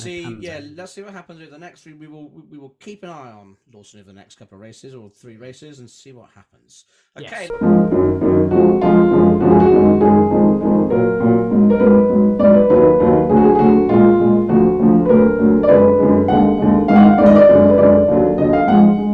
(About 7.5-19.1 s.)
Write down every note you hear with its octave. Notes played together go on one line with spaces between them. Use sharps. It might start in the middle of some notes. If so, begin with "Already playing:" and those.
Already playing: A#4
G#2 F3 G#3
F#2 D#3 F#3
F#2 D#3 F#3
F2 F3 G#3 F#4
F2 F3 G#3 F4
F#2 D3 F3 G#3
F#2 D3 F3 G#3 F#4
G#4
F#4
F#2 D#3 G#3
F#2 D#3 G#3 G#4
F2 D#3 G#3
F2 D#3 G#3
A#2 F#3 A#4
A#2 F#3
G#2 F#3
A#4
G#2 F#3 B4
G#2 F#3
G#2 F#3 D5
B4
D#2 D#3 F#3 B4
D#2 D#3 F#3
D2 D3 F#3 G#4
F#4
G#4
G#4
D2 D3 F#3 F#4
A#2 G#3 F4
A#2 G#3
D2 D3 F3 F#4
D2 D3 F3
B4
D2 D3 F#3 A#4
D2 D3 F#3
D5
F#2 D3 G#3 B4
F#2 D3 G#3
D#2 D3 G#3 F#5
D#2 D3 G#3
G#2 D#3 G#3 F5
F#5
F5
G#2 D#3 G#3 D5
D#5
D5
F#2 D3 G#3
B4
F#2 D3 G#3 D5
D#2 D3 F#3
D#2 D3 F#3 D#5
F5
G#2 F3 G#3 F#5
G#3